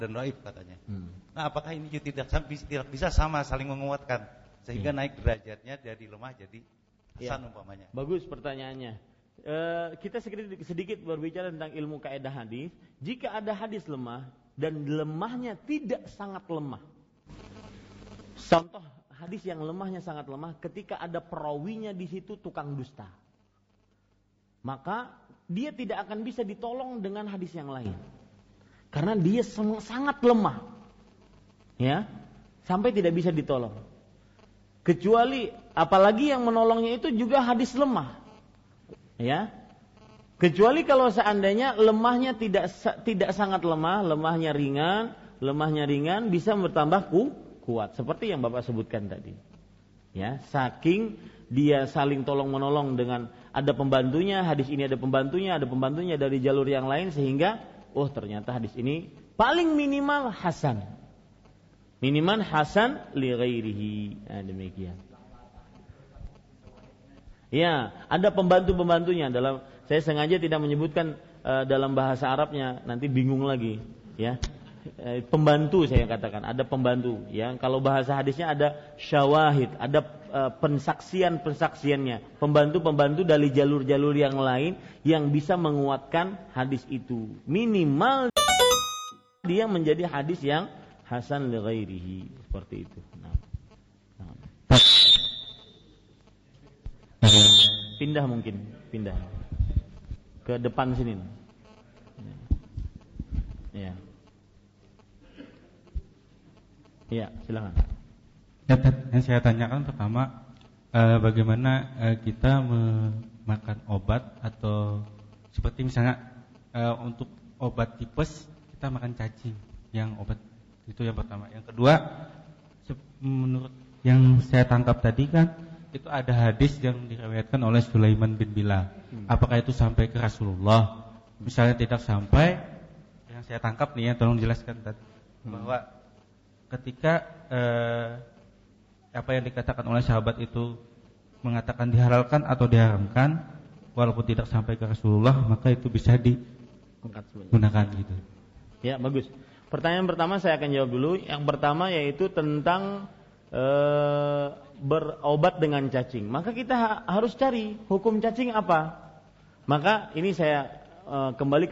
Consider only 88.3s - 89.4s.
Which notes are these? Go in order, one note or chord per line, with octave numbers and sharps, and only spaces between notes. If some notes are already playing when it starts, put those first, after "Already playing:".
D5
F#5
B4
D#6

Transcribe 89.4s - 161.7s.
dia menjadi hadis yang hasan li seperti itu. Nah. Nah. Pindah mungkin, pindah ke depan sini. Ya. ya, silakan. Ya, yang saya tanyakan pertama eh, bagaimana eh, kita memakan obat atau seperti misalnya eh, untuk obat tipes kita makan cacing yang obat itu yang pertama. Yang kedua menurut yang saya tangkap tadi kan itu ada hadis yang diriwayatkan oleh Sulaiman bin Bilal. Hmm. Apakah itu sampai ke Rasulullah? Misalnya tidak sampai, yang saya tangkap nih ya, tolong jelaskan tadi hmm. bahwa ketika eh, apa yang dikatakan oleh sahabat itu mengatakan dihalalkan atau diharamkan, walaupun tidak sampai ke Rasulullah, maka itu bisa digunakan gitu. Ya bagus. Pertanyaan pertama saya akan jawab dulu. Yang pertama yaitu tentang e, berobat dengan cacing. Maka kita ha harus cari hukum cacing apa. Maka ini saya e, kembali